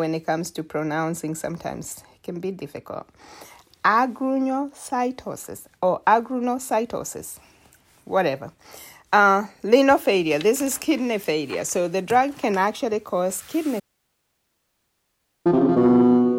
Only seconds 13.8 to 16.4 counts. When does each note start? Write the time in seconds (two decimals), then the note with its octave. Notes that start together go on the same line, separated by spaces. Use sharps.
15.45 F3
15.53 C3
15.61 C#3
15.68 F3
15.76 B2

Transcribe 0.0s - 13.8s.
when it comes to pronouncing, sometimes it can be difficult. Agranulocytosis or agranulocytosis, whatever. Uh, failure. This is kidney failure. So the drug can actually cause kidney